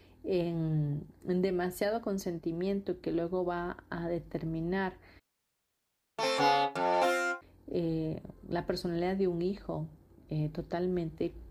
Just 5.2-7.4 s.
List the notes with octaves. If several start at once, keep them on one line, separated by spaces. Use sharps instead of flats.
A3 C4
C#3 B3
F2
C4 F4